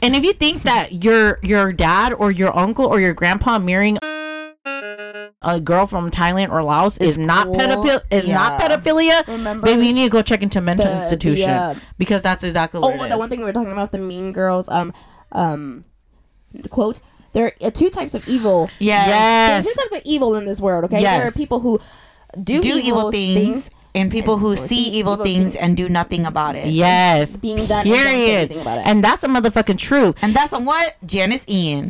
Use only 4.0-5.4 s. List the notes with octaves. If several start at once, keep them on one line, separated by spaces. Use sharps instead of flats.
D#4
C#4
G#3
G#3
G#3